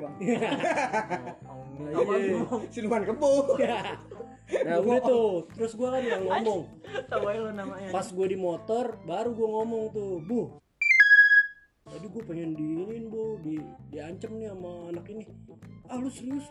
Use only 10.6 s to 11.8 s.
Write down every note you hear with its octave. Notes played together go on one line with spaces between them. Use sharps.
D7
C7
G#6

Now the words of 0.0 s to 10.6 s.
bang. ngomong Siluman kebo. Nah udah tuh. terus gue kan yang ngomong. Tahu lo namanya. Pas gue di motor baru gue ngomong tuh bu